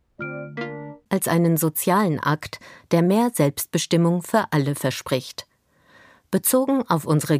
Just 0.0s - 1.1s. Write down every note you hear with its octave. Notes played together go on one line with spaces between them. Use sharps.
D3 A3 C4 F4 D5 F6 D7
A#3 D4 F4 A#4 B6